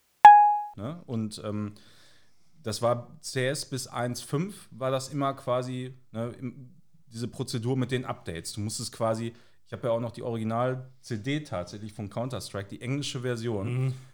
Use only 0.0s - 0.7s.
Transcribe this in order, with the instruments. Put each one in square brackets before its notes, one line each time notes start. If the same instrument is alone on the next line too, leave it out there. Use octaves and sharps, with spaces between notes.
[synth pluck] G#5